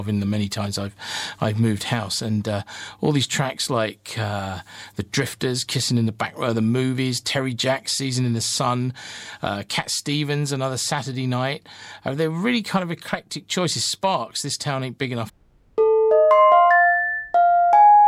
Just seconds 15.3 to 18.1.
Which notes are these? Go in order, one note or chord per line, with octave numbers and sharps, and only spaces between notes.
A4
D#5
C6
F5
A6
F5
G#5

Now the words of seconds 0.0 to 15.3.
of in the many times I've I've moved house. And uh, all these tracks like uh, the Drifters, Kissing in the Back Row of the Movies, Terry Jacks, Season in the Sun, uh, Cat Stevens, Another Saturday Night. Uh, they're really kind of eclectic choices. Sparks, This Town Ain't Big Enough